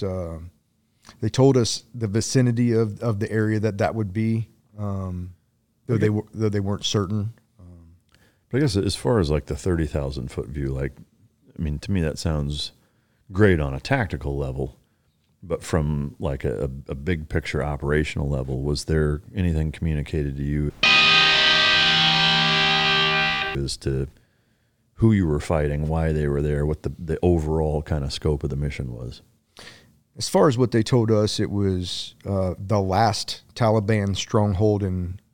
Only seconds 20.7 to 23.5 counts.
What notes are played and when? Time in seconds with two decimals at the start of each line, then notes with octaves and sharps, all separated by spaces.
20.84 G4 D#5